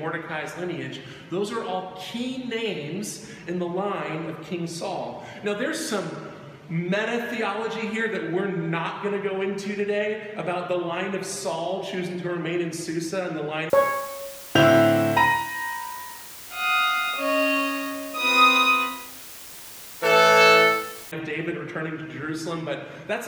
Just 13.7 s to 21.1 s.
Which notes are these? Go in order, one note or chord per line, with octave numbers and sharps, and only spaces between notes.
C#5
A2 D3 C4 E4 G6 F7
A#5 B5 A#6 D#7
F5 F#5 D#6
C#4 C#5 D#5
C4 F4 B4 D#6
A2 E3 A4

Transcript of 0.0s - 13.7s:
Mordecai's lineage, those are all key names in the line of King Saul. Now, there's some meta theology here that we're not going to go into today about the line of Saul choosing to remain in Susa and the line